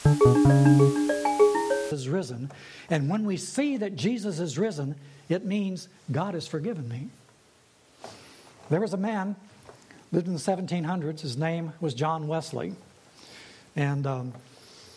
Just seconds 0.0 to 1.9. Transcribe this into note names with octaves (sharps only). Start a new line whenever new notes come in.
D3 D4
B2 G#4
D4
C#3 D5
D4
G#4
D4
D5
G#5
G#4
E4
C#5